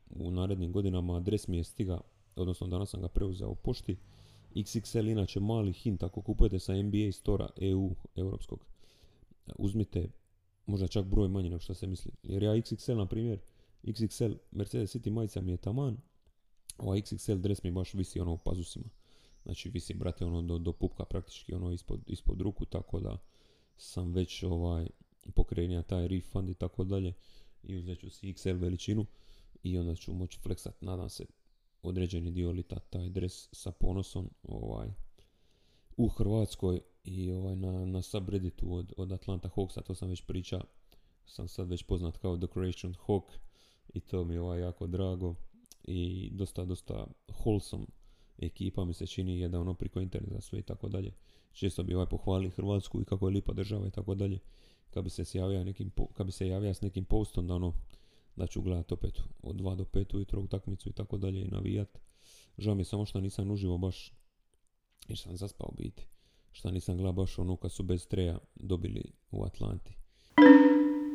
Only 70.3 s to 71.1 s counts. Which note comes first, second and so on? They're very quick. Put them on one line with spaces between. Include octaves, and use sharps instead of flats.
D4 B4 C#4